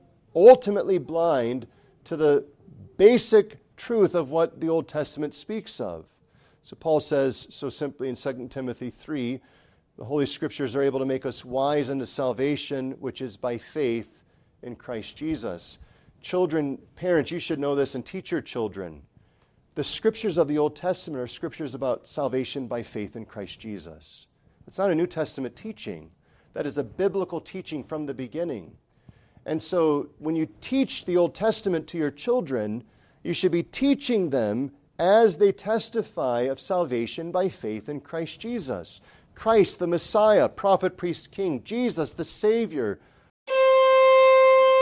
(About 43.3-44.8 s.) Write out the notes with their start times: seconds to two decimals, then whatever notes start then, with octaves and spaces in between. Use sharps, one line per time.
43.50 C5